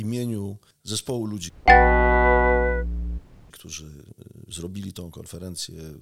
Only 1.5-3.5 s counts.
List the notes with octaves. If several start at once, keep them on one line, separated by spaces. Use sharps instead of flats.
A#1 B2 B4 F#5 G5 A6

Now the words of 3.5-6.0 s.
którzy y, zrobili tą konferencję.